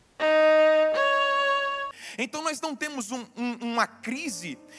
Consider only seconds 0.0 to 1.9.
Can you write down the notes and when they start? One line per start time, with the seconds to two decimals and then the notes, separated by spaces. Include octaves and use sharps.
0.19 D#4
0.94 C#5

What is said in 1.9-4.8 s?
Então nós não temos um, um, uma crise